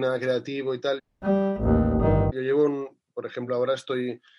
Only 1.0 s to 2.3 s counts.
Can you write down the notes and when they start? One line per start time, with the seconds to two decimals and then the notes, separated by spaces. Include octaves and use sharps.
1.23 G3
1.60 A1 D#2
1.99 G1 D#3